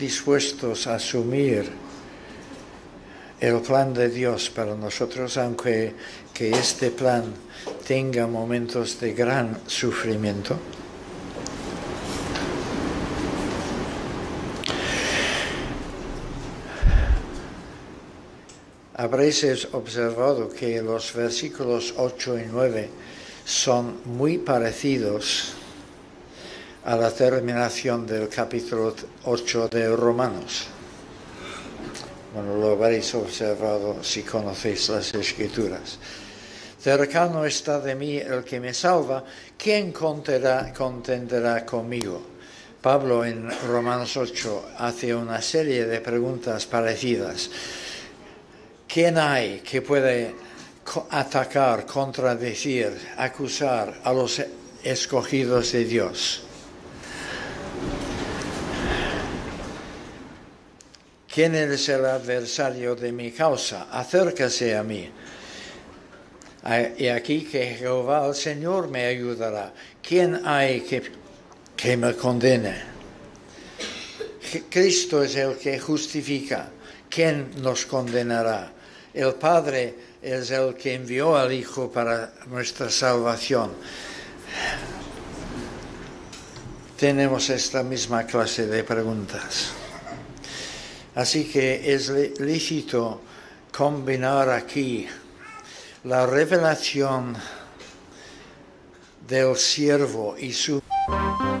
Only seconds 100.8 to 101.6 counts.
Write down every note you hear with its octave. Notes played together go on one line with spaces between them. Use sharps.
G5
D#2 G3 C6
G2 C4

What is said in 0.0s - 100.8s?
dispuestos a asumir el plan de Dios para nosotros, aunque que este plan tenga momentos de gran sufrimiento. habréis observado que los versículos 8 y 9 son muy parecidos a la terminación del capítulo 8 de Romanos. Bueno, lo habréis observado si conocéis las escrituras. Cercano está de mí el que me salva, ¿quién contenderá conmigo? Pablo en Romanos 8 hace una serie de preguntas parecidas. ¿Quién hay que puede atacar, contradecir, acusar a los escogidos de Dios? ¿Quién es el adversario de mi causa? Acércase a mí. Y aquí que Jehová el Señor me ayudará. ¿Quién hay que, que me condene? Cristo es el que justifica. ¿Quién nos condenará? El Padre es el que envió al Hijo para nuestra salvación. Tenemos esta misma clase de preguntas. Así que es lícito combinar aquí la revelación del siervo y su